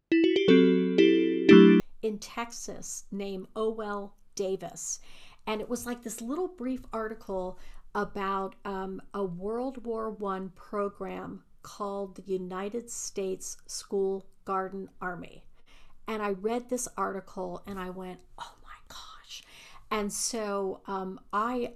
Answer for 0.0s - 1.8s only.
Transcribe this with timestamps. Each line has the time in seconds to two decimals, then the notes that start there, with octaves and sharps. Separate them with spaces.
0.12 E4
0.24 F#4
0.36 G4
0.48 F#3 C4 F#4 A4
0.98 E4 G4
1.49 F#3 A3 D4 E4 G4